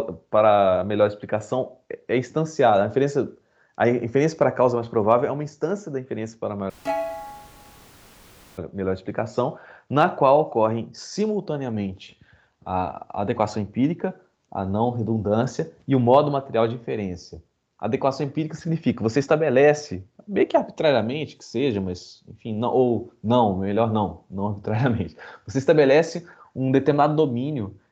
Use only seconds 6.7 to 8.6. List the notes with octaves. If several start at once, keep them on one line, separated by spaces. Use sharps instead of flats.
C#4 E5 G#5